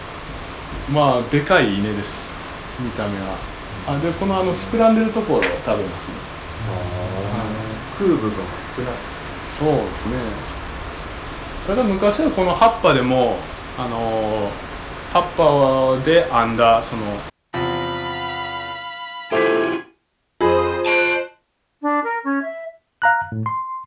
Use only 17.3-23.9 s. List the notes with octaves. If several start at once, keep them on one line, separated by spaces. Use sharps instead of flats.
E2 C3 F3 F5 B5
A3 E4 F4 G4 C5 G#5 D6 B6
F2 F4 G#4 C5 B5 D#6
C5 D#5 A5 F#6
D4
A#4
C#4
E5
F5 A#5 F#6
A2
C6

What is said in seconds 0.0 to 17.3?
まあでかい稲です。見た目は。あでこのあの膨らんでるところを食べますね。食う部分が少ない。そうですね。ただ昔はこの葉っぱでもあの葉っぱで編んだその